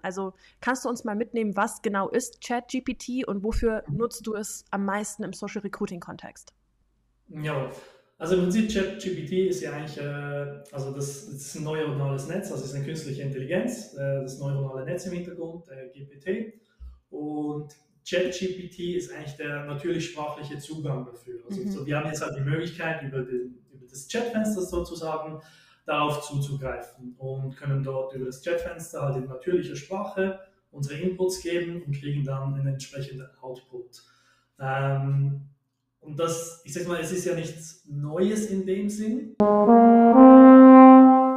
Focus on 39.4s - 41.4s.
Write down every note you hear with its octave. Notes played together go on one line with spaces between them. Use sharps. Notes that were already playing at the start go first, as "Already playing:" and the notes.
Already playing: G#3
A#3
C4